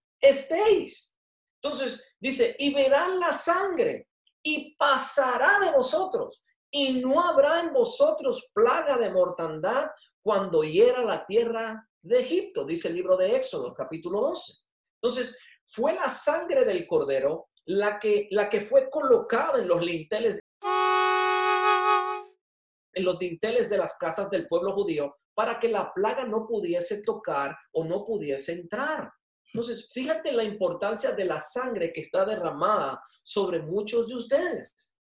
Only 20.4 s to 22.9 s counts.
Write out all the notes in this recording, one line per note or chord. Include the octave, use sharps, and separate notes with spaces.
F#4 G#4